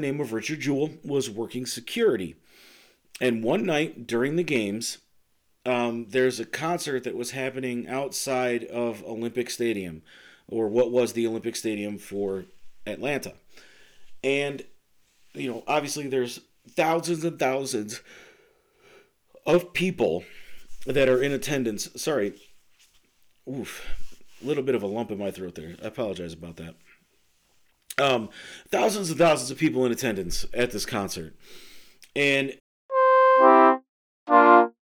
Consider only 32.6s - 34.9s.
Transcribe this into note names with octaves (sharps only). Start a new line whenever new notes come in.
C5
C4 E4 G4
A#3 D4 F4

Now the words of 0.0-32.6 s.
name of Richard Jewell was working security. And one night during the games, um, there's a concert that was happening outside of Olympic Stadium, or what was the Olympic Stadium for Atlanta. And, you know, obviously there's thousands and thousands of people that are in attendance. Sorry. Oof. A little bit of a lump in my throat there. I apologize about that. Um, thousands and thousands of people in attendance at this concert. And